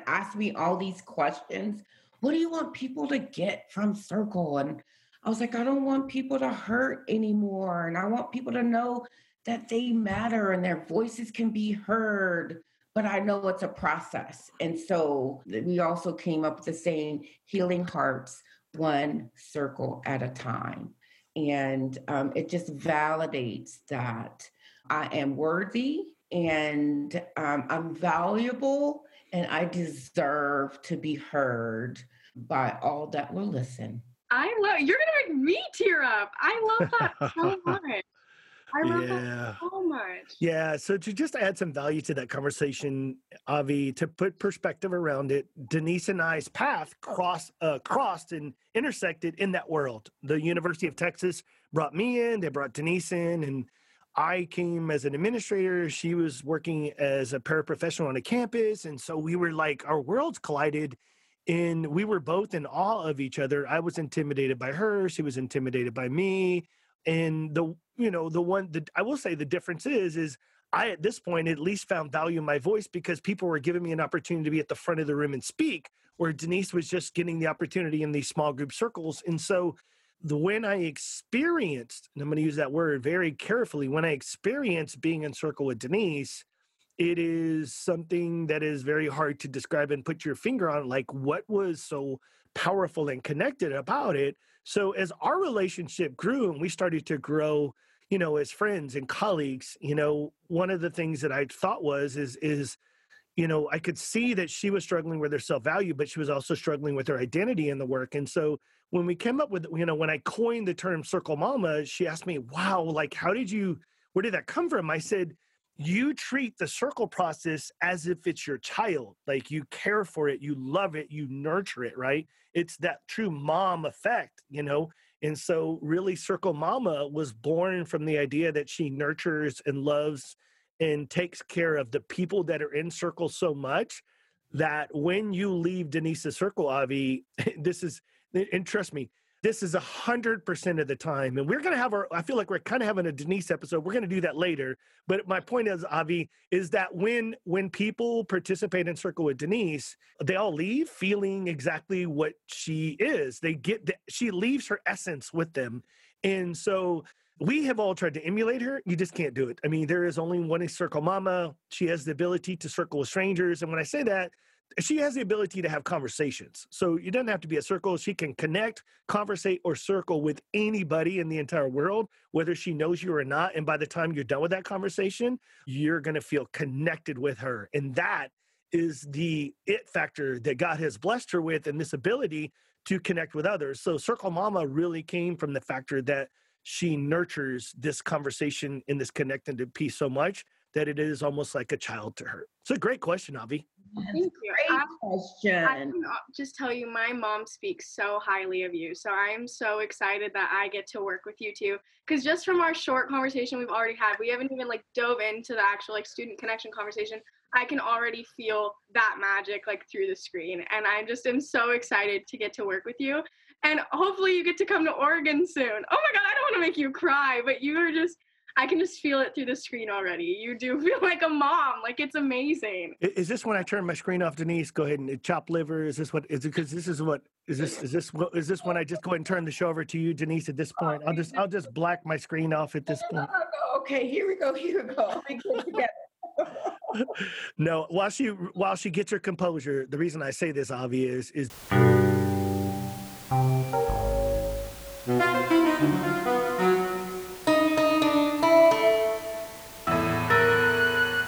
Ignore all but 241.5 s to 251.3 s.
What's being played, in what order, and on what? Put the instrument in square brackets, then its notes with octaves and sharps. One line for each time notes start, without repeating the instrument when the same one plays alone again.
[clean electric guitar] G2 [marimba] B2 F#4 A4
[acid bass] C3 [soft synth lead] G5
[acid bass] A#4 [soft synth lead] C#5
[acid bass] G#1
[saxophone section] B2
F4
C5
E4
D#4
D2
F#3
F4
B3
F4
F#3
[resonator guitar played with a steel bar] D#4
D#4
D4
E4
A3
[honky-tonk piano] E2 A2 [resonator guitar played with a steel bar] E4 [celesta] E6
[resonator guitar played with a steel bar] A#4 [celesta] E6 A6 [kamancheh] F#6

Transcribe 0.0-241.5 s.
asked me all these questions. What do you want people to get from Circle? And I was like, I don't want people to hurt anymore. And I want people to know that they matter and their voices can be heard. But I know it's a process. And so we also came up with the saying, healing hearts one circle at a time. And um, it just validates that I am worthy and um, I'm valuable and I deserve to be heard by all that will listen. I love you're gonna make me tear up. I love that so much. I love Yeah. that so much. Yeah. So to just add some value to that conversation, Avi, to put perspective around it, Denise and I's path cross uh, crossed and intersected in that world. The University of Texas brought me in. They brought Denise in, and I came as an administrator. She was working as a paraprofessional on a campus, and so we were like our worlds collided. And we were both in awe of each other. I was intimidated by her. She was intimidated by me and the you know the one that i will say the difference is is i at this point at least found value in my voice because people were giving me an opportunity to be at the front of the room and speak where denise was just getting the opportunity in these small group circles and so the when i experienced and i'm going to use that word very carefully when i experienced being in circle with denise it is something that is very hard to describe and put your finger on like what was so powerful and connected about it. So as our relationship grew and we started to grow you know as friends and colleagues you know one of the things that i thought was is is you know i could see that she was struggling with her self-value but she was also struggling with her identity in the work and so when we came up with you know when i coined the term circle mama she asked me wow like how did you where did that come from i said you treat the circle process as if it's your child. Like you care for it, you love it, you nurture it, right? It's that true mom effect, you know? And so, really, Circle Mama was born from the idea that she nurtures and loves and takes care of the people that are in Circle so much that when you leave Denise's Circle, Avi, this is, and trust me, this is a hundred percent of the time. And we're gonna have our I feel like we're kind of having a Denise episode. We're gonna do that later. But my point is, Avi, is that when when people participate in Circle with Denise, they all leave feeling exactly what she is. They get the, she leaves her essence with them. And so we have all tried to emulate her. You just can't do it. I mean, there is only one circle mama. She has the ability to circle with strangers. And when I say that, she has the ability to have conversations. So you don't have to be a circle. She can connect, conversate, or circle with anybody in the entire world, whether she knows you or not. And by the time you're done with that conversation, you're going to feel connected with her. And that is the it factor that God has blessed her with and this ability to connect with others. So Circle Mama really came from the factor that she nurtures this conversation in this connecting to peace so much that it is almost like a child to her. It's a great question, Avi. Thank you. Great I- I can uh, just tell you, my mom speaks so highly of you. So I am so excited that I get to work with you too. Because just from our short conversation we've already had, we haven't even like dove into the actual like student connection conversation. I can already feel that magic like through the screen, and I just am so excited to get to work with you. And hopefully, you get to come to Oregon soon. Oh my God, I don't want to make you cry, but you are just I can just feel it through the screen already. You do feel like a mom. Like it's amazing. Is this when I turn my screen off, Denise? Go ahead and uh, chop liver. Is this what is it? Because this is what is this? Is this what is this when I just go ahead and turn the show over to you, Denise? At this point, I'll just I'll just black my screen off at this point. Okay, here we go. Here we go. We get together. No, while she while she gets her composure, the reason I say this, obvious is